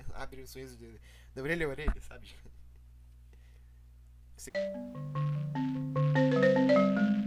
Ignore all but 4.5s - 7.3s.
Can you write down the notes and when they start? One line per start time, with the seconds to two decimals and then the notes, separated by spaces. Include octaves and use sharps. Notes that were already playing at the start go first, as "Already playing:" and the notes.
4.55 G3 D5
4.74 B3
4.95 D3
5.15 D3
5.35 F3
5.55 C4
5.75 D3
5.95 D3
6.15 C4 C5
6.32 G3 B4
6.43 C5
6.56 C4
6.69 D5
6.76 G3
6.97 G#3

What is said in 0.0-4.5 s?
abre um sorriso de, da orelha a orelha, sabe? Você